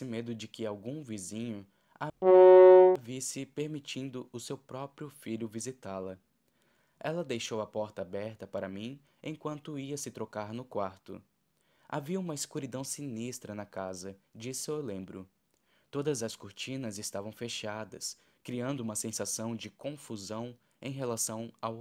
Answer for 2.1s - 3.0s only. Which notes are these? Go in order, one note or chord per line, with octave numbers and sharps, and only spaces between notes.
F#3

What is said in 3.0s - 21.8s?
visse permitindo o seu próprio filho visitá-la. Ela deixou a porta aberta para mim enquanto ia se trocar no quarto. Havia uma escuridão sinistra na casa, disso eu lembro. Todas as cortinas estavam fechadas, criando uma sensação de confusão em relação ao